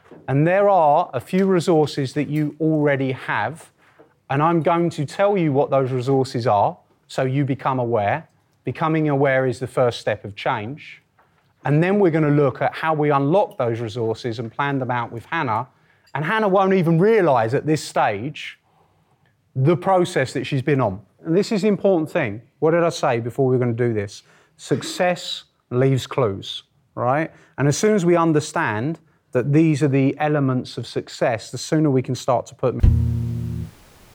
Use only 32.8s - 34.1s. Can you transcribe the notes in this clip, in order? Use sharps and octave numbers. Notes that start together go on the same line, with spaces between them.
E2 A#2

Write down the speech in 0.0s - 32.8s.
And there are a few resources that you already have, and I'm going to tell you what those resources are so you become aware. Becoming aware is the first step of change. And then we're going to look at how we unlock those resources and plan them out with Hannah. And Hannah won't even realize at this stage the process that she's been on. And this is the important thing. What did I say before we were going to do this? Success leaves clues, right? And as soon as we understand that these are the elements of success, the sooner we can start to put them